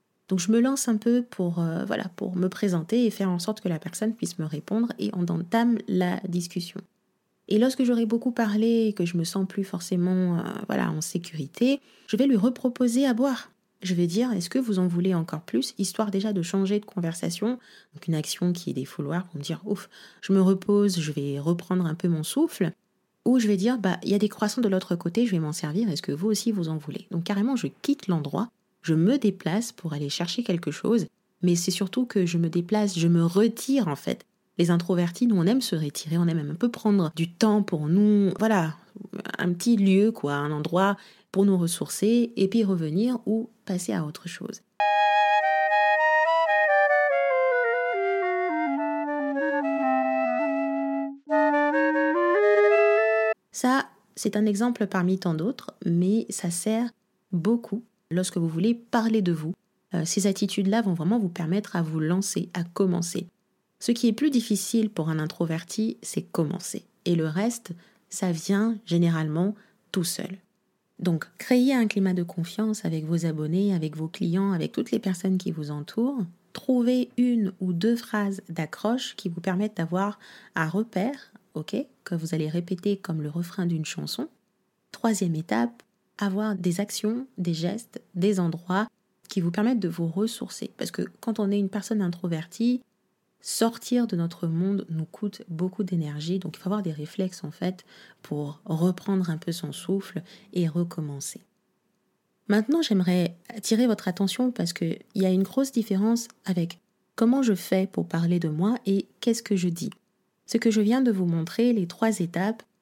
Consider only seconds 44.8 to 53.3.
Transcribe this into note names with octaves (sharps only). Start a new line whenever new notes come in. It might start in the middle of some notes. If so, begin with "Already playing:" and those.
Already playing: D#5 G#5
G5
G#5
A#5
E5 B5
D#5 G#5
D5 G5
D5 F#5
C#5 F5
C5
B4
A#4
B4
G4
F#4
D#4
C#4
D4 E5
D5
C#4
C#5
D#4
D4
C#4 E5
C#4
C4
C4
B3
D4
C#4
D4 D#5
D5
D#4 C#5
C#5
F4 D5
G#4
D#5
G#4
D#5
E5
G#4
A4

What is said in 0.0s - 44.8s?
Donc, je me lance un peu pour, euh, voilà, pour me présenter et faire en sorte que la personne puisse me répondre et on entame la discussion. Et lorsque j'aurai beaucoup parlé et que je me sens plus forcément euh, voilà, en sécurité, je vais lui reproposer à boire. Je vais dire est-ce que vous en voulez encore plus, histoire déjà de changer de conversation, donc une action qui est des fouloirs pour me dire ouf, je me repose, je vais reprendre un peu mon souffle Ou je vais dire, bah, il y a des croissants de l'autre côté, je vais m'en servir, est-ce que vous aussi vous en voulez? Donc carrément, je quitte l'endroit, je me déplace pour aller chercher quelque chose, mais c'est surtout que je me déplace, je me retire en fait. Les introvertis, nous, on aime se retirer, on aime un peu prendre du temps pour nous, voilà, un petit lieu, quoi, un endroit pour nous ressourcer, et puis revenir ou passer à autre chose.